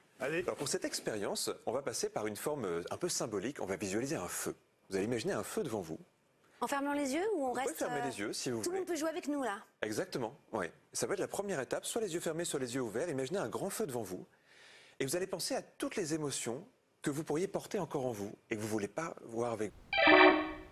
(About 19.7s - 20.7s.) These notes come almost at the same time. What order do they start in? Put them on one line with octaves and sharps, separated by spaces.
G5 E5 D5 D#4 F#4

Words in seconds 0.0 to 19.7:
Allez, alors pour cette expérience, on va passer par une forme euh, un peu symbolique. On va visualiser un feu. Vous allez imaginer un feu devant vous. En fermant les yeux ou on Vous pouvez reste fermer euh, les yeux si vous Tout le voulez. monde peut jouer avec nous là? Exactement, oui. Ça va être la première étape, soit les yeux fermés, soit les yeux ouverts. Imaginez un grand feu devant vous. Et vous allez penser à toutes les émotions que vous pourriez porter encore en vous et que vous ne voulez pas voir avec